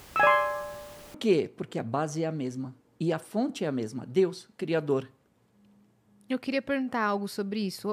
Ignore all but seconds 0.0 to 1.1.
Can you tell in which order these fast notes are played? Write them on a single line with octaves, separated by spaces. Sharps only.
E6 G#5 D5 C6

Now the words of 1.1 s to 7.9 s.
quê? Porque a base é a mesma e a fonte é a mesma: Deus, Criador. Eu queria perguntar algo sobre isso.